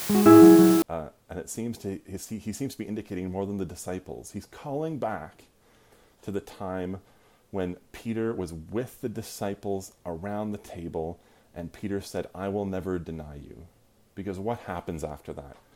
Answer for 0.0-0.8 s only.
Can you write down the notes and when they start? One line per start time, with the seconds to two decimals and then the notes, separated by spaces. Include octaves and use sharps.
0.09 G#3
0.15 F#4
0.26 A2 E4 G#4
0.42 F#3
0.59 F#3